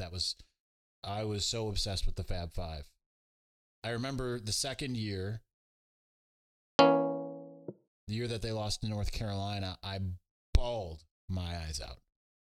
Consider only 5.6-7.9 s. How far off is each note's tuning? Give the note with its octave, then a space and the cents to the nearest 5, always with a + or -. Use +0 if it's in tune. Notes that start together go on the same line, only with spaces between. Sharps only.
E3 +0 A#3 +35 C#4 +0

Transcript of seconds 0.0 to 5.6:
That was I was so obsessed with the Fab Five. I remember the second year,